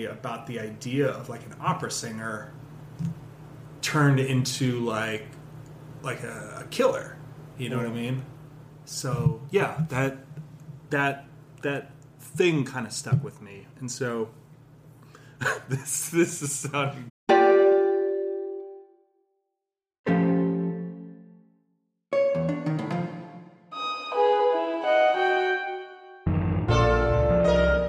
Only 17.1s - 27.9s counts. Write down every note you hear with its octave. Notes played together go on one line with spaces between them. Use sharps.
F4 G4 D5
F3 A3 C#4 G4 A4 C5
C#5
E2
D4
D#3
A2
F3
D#6
G#4 B4
E4
D#5 F#5
F#4 G5
A1 F#2 D#3
A#1 A#2 F4 A4 D5
C#2
C2 F3
A#4 D#5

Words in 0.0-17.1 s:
about the idea of like an opera singer turned into like like a, a killer, You know what I mean? So yeah, that that that thing kind of stuck with me, and so this this is sounding